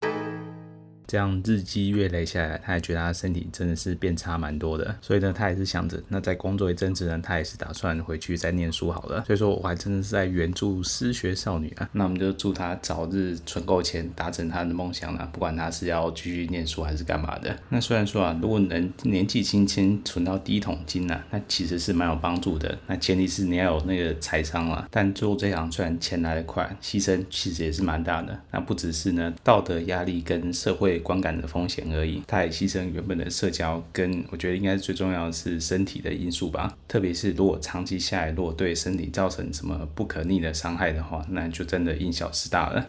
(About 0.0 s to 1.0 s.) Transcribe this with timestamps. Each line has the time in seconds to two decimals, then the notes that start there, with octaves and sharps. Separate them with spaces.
0.02 A2 E3 D#4 E4 A4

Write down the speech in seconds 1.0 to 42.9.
这样日积月累下来，他也觉得他身体真的是变差蛮多的。所以呢，他也是想着，那再工作一阵子呢，他也是打算回去再念书好了。所以说，我还真的是在援助失学少女啊。那我们就祝他早日存够钱，达成他的梦想了。不管他是要继续念书还是干嘛的。那虽然说啊，如果能年纪轻轻存到第一桶金呢，那其实是蛮有帮助的。那前提是你要有那个财商了。但做这行虽然钱来得快。牺牲其实也是蛮大的，那不只是呢道德压力跟社会观感的风险而已，他也牺牲原本的社交，跟我觉得应该最重要的是身体的因素吧。特别是如果长期下来，如果对身体造成什么不可逆的伤害的话，那就真的因小失大了。